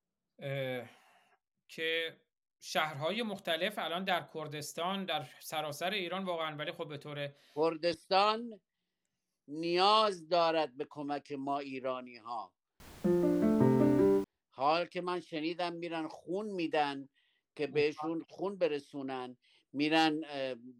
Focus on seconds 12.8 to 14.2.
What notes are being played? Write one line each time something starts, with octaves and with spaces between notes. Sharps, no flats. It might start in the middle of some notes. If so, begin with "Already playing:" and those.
F3
D4
A3
C3
D4
G3